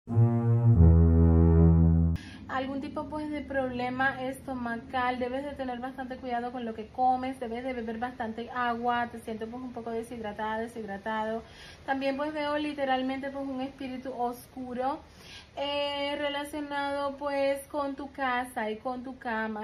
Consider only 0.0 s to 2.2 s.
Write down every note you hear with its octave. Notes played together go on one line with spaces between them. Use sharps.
A#2
E2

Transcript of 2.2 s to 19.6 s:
algún tipo pues de problema estomacal, debes de tener bastante cuidado con lo que comes, debes de beber bastante agua, te siento pues un poco deshidratada, deshidratado. También pues veo literalmente pues un espíritu oscuro. Eh, relacionado pues con tu casa y con tu cama.